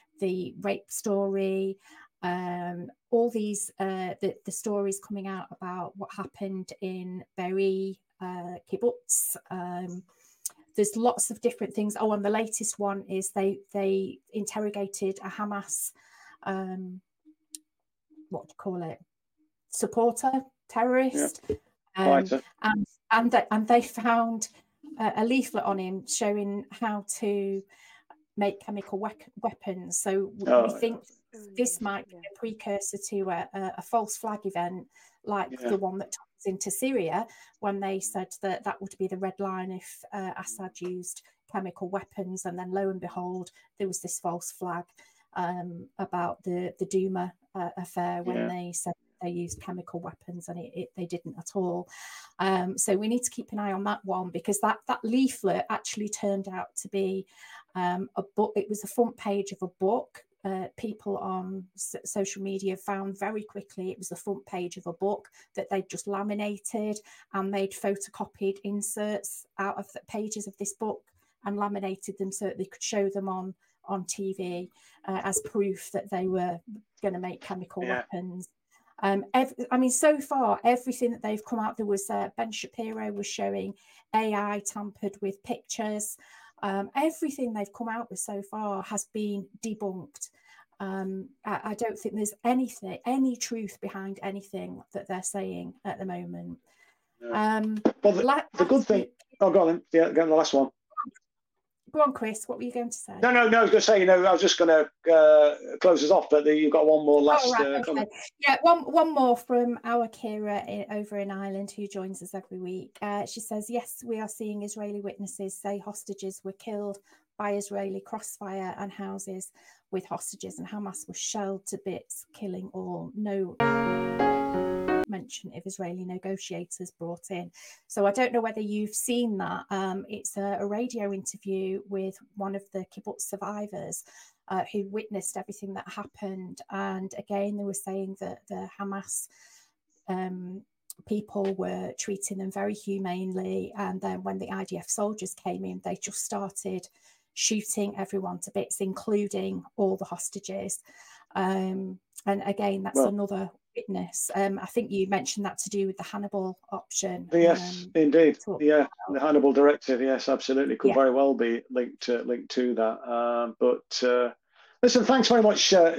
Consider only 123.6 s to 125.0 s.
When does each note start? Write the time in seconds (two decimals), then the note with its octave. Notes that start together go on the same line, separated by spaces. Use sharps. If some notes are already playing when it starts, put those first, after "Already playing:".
Already playing: C#3 A#3 A#4
123.86 F#3
124.19 C#4 G#4
124.54 F#3
124.88 D#4 F#4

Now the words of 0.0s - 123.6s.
the rape story um, all these uh, the, the stories coming out about what happened in Be'eri uh, kibbutz. Um, there's lots of different things. Oh, and the latest one is they they interrogated a Hamas, um, what do you call it, supporter, terrorist, yeah. um, and and they, and they found a leaflet on him showing how to make chemical we- weapons. So oh, we think this might be a precursor to a, a, a false flag event like yeah. the one that took us into Syria when they said that that would be the red line if uh, Assad used chemical weapons. And then lo and behold, there was this false flag um, about the, the Duma uh, affair when yeah. they said they used chemical weapons and it, it, they didn't at all. Um, so we need to keep an eye on that one because that that leaflet actually turned out to be um, a book. It was a front page of a book. Uh, people on s- social media found very quickly it was the front page of a book that they'd just laminated and they'd photocopied inserts out of the pages of this book and laminated them so that they could show them on on TV uh, as proof that they were going to make chemical yeah. weapons. Um, every, I mean, so far, everything that they've come out, there was uh, Ben Shapiro was showing AI tampered with pictures. Um, everything they've come out with so far has been debunked. Um, I, I, don't think there's anything, any truth behind anything that they're saying at the moment. Yeah. Um, well, the, the good thing. Oh, go on. Yeah, go on the last one. Go on, Chris. What were you going to say? No, no, no. I was going to say, you know, I was just going to uh, close us off, but you've got one more last oh, right, uh, okay. Yeah, one one more from our Kira in, over in Ireland, who joins us every week. Uh, she says, "Yes, we are seeing Israeli witnesses say hostages were killed by Israeli crossfire and houses with hostages, and Hamas was shelled to bits, killing all. No